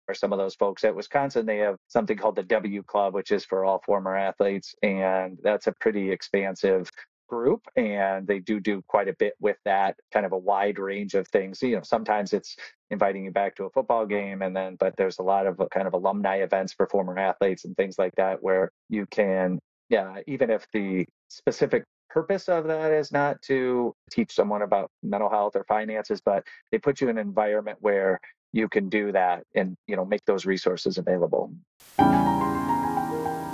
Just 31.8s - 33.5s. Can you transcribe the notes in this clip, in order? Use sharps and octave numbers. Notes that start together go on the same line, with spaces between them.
E2 C#3 G3 C#4 E4 G5
G#5
A#5
C6
C6
A#5
G#5
G5
A#4
G5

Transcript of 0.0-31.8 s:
For some of those folks at Wisconsin, they have something called the W Club, which is for all former athletes. And that's a pretty expansive group and they do do quite a bit with that kind of a wide range of things. You know sometimes it's inviting you back to a football game and then but there's a lot of uh, kind of alumni events for former athletes and things like that where you can yeah even if the specific purpose of that is not to teach someone about mental health or finances but they put you in an environment where you can do that and you know make those resources available